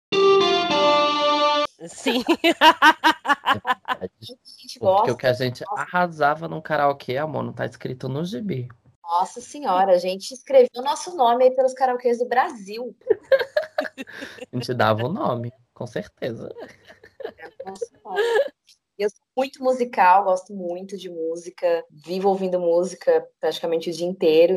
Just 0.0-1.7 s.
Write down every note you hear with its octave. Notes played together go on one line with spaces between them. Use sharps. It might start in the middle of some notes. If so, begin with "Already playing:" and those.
G4
F4
D4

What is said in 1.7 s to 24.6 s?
Sim. A gente porque gosta. o que a gente Nossa. arrasava no karaokê, amor, não tá escrito no gibi. Nossa senhora, a gente escreveu o nosso nome aí pelos karaokês do Brasil. A gente dava o nome, com certeza. Nossa senhora. Eu sou muito musical, gosto muito de música, vivo ouvindo música praticamente o dia inteiro,